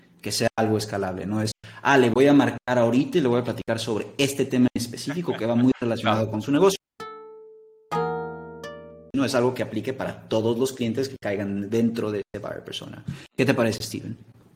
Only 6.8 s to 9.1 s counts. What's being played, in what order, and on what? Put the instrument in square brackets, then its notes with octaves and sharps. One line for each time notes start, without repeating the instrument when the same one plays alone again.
[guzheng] A4
[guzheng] E2 A#3 [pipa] F4 G#4 A#4
[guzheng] D5